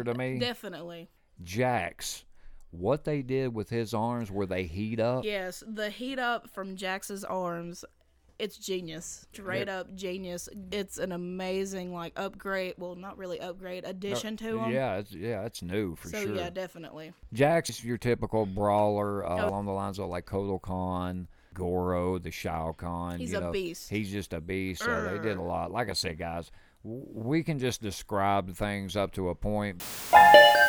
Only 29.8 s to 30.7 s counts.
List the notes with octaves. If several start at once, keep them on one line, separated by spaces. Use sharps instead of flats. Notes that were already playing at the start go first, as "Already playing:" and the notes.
F5 G#5 A6
D5
G6